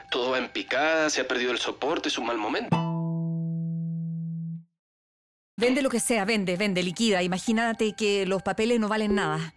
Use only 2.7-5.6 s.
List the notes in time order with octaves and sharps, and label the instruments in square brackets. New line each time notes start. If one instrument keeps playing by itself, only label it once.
[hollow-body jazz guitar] E3 A5 B5